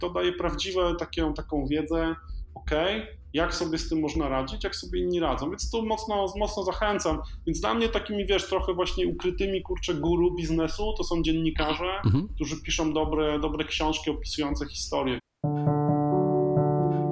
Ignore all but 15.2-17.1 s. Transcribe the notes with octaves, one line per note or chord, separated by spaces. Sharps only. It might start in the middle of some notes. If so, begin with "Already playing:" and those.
D3
D3
D3
F#3
F#3
D3
F3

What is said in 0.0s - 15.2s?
to daje prawdziwą taką, taką wiedzę, ok, jak sobie z tym można radzić, jak sobie inni radzą. Więc tu mocno, mocno zachęcam. Więc dla mnie takimi, wiesz, trochę właśnie ukrytymi, kurczę, guru biznesu to są dziennikarze, mhm. którzy piszą dobre, dobre książki opisujące historię,